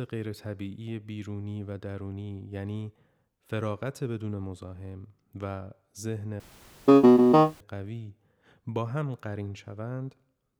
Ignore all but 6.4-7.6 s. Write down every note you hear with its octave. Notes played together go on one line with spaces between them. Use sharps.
C#3
B2
B2
D#3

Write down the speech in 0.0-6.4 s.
غیر طبیعی بیرونی و درونی یعنی فراغت بدون مزاحم و ذهن